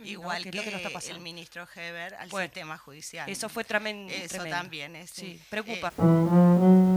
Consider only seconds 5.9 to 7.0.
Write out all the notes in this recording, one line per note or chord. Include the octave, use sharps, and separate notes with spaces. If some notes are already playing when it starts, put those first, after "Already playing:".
E3
F3
F#3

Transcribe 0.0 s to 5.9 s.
Igual es que, lo que nos está pasando. el ministro Heber al Bueno, sistema judicial. Eso fue tremen- Eso tremendo. también es. Sí, preocupa.